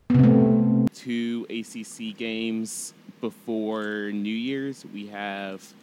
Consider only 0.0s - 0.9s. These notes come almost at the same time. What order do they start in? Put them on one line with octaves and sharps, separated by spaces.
B3 C3 C4 A3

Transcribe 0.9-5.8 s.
two ACC games before New Year's. We have